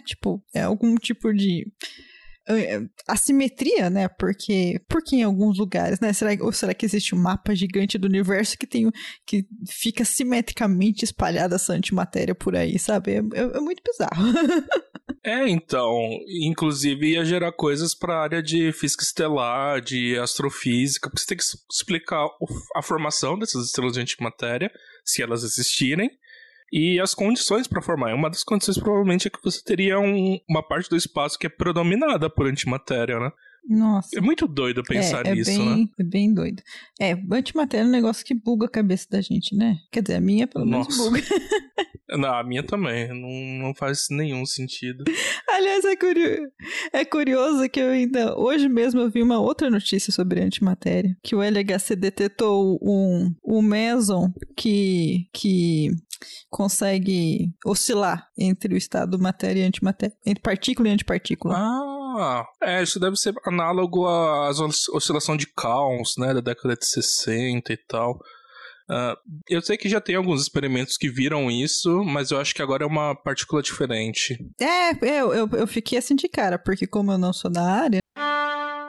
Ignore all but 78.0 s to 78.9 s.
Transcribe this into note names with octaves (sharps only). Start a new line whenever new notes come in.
D4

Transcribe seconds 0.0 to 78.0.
Tipo, é algum tipo de é, assimetria, né? Porque, porque em alguns lugares, né? Será, ou será que existe um mapa gigante do universo que tem que fica simetricamente espalhada essa antimatéria por aí, sabe? É, é, é muito bizarro. é, então, inclusive ia gerar coisas para a área de física estelar, de astrofísica, porque você tem que explicar a formação dessas estrelas de antimatéria, se elas existirem, e as condições para formar. Uma das condições provavelmente é que você teria um, uma parte do espaço que é predominada por antimatéria, né? Nossa. É muito doido pensar é, é nisso, bem, né? É bem doido. É, antimatéria é um negócio que buga a cabeça da gente, né? Quer dizer, a minha pelo menos buga. Não, a minha também. Não, não faz nenhum sentido. Aliás, é curioso, é curioso que eu ainda. Hoje mesmo eu vi uma outra notícia sobre antimatéria. Que o LHC detectou um, um meson que, que consegue oscilar entre o estado matéria e antimatéria, entre partícula e antipartícula. Ah, é, isso deve ser análogo às oscilação de Caos, né, da década de 60 e tal. Uh, eu sei que já tem alguns experimentos que viram isso, mas eu acho que agora é uma partícula diferente. É, eu, eu, eu fiquei assim de cara, porque como eu não sou da área,